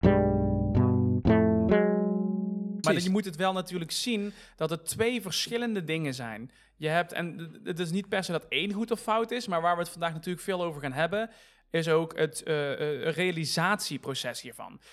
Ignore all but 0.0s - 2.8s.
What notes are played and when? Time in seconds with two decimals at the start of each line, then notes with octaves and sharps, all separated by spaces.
0.03 B1 G2 G3 G#3
0.75 G2 B2
1.25 F2 A2 A3
1.69 F#3 G#3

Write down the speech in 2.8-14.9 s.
Maar je moet het wel natuurlijk zien dat het twee verschillende dingen zijn. Je hebt, en het is niet per se dat één goed of fout is, maar waar we het vandaag natuurlijk veel over gaan hebben, is ook het uh, realisatieproces hiervan.